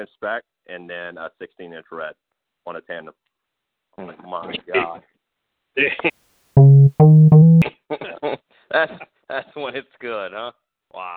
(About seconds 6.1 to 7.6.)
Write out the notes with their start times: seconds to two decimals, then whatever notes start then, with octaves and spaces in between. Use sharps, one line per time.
6.57 C#3
7.00 D#3
7.32 D#3
7.42 E3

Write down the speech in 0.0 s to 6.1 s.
inch spec and then a 16 inch red on a tandem. I'm like, my God.